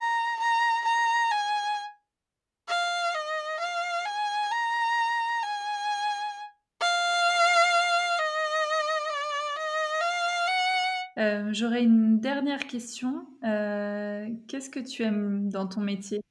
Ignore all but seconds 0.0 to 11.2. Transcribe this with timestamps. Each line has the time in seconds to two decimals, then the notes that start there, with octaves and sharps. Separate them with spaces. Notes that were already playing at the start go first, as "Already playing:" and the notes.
Already playing: A#5
0.40 A#5
0.85 A#5
1.31 G#5
2.69 F5
3.14 D#5
3.60 F5
4.06 G#5
4.52 A#5
5.43 G#5
6.81 F5
8.19 D#5
9.10 D5
9.56 D#5
10.01 F5
10.48 F#5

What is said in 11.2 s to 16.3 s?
Euh, J'aurais une dernière question. Euh, Qu'est-ce que tu aimes dans ton métier?